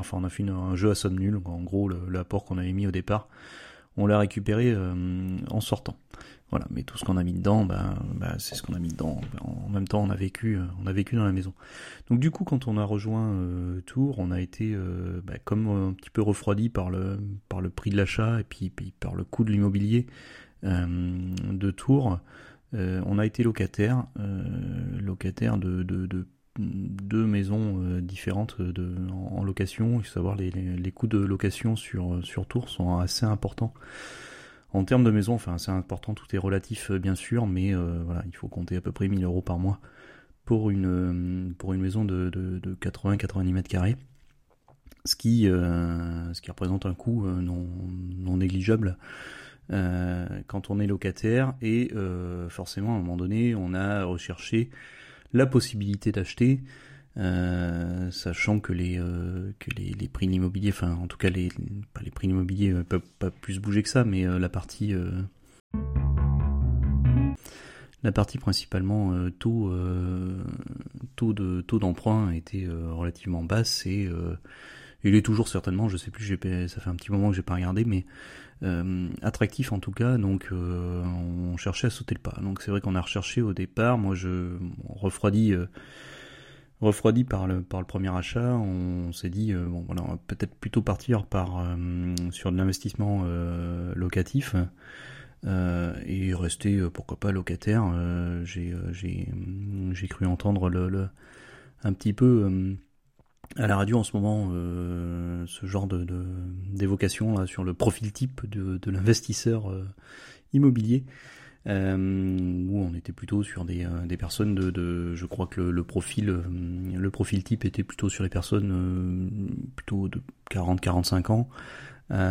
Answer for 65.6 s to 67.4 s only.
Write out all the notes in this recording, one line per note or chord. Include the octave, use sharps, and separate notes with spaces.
C#2 A3
C#2
C#2
C#2
B2
C#2
B2 B3
C#4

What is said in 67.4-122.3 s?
la partie principalement taux taux de taux d'emprunt était relativement basse et il est toujours certainement, je sais plus, ça fait un petit moment que j'ai pas regardé, mais euh, attractif en tout cas. Donc euh, on cherchait à sauter le pas. Donc c'est vrai qu'on a recherché au départ. Moi je refroidi, euh, refroidi par le par le premier achat. On s'est dit bon voilà, on va peut-être plutôt partir par sur de l'investissement locatif. et rester pourquoi pas locataire. j'ai j'ai j'ai cru entendre le, le un petit peu à la radio en ce moment euh, ce genre de d'évocation sur le profil type de, de l'investisseur euh, immobilier. Euh, où on était plutôt sur des, des personnes de, de, je crois que le, profil le profil type était plutôt sur les personnes plutôt de 40-45 ans